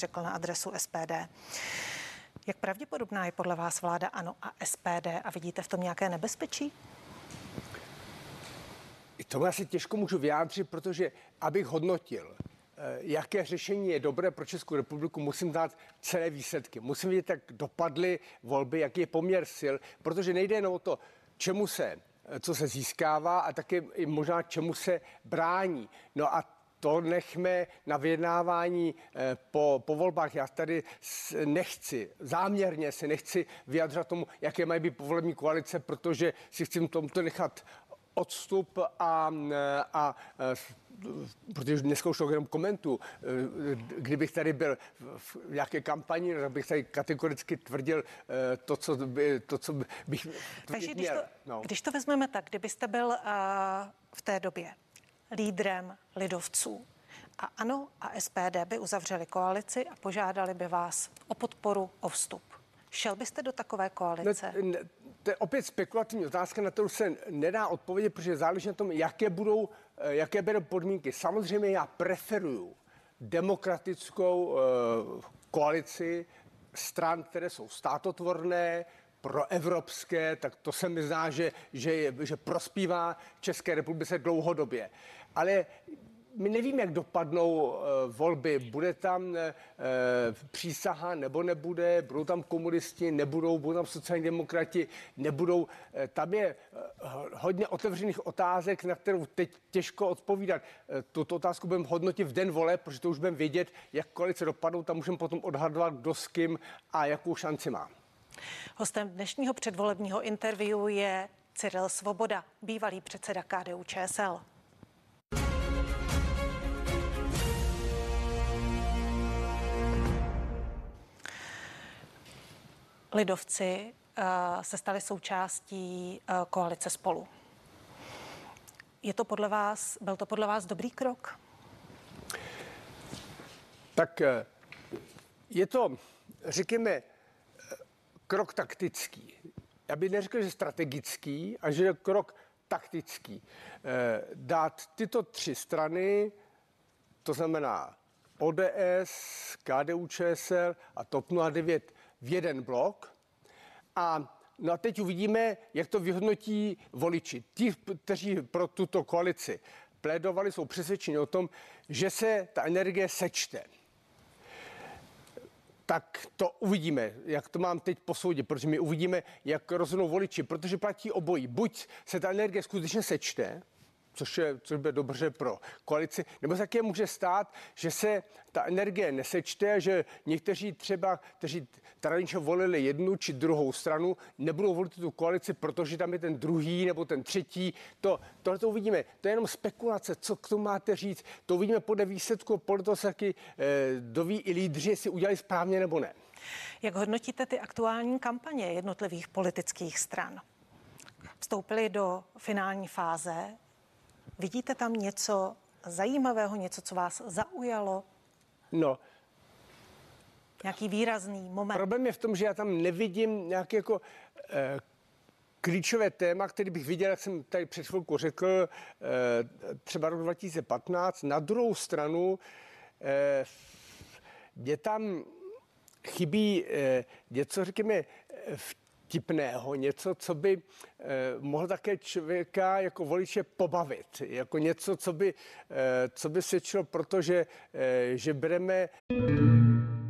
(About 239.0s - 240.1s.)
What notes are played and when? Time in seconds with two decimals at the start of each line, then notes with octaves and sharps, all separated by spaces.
239.10 B3
239.19 A2
239.28 D3
239.37 A#2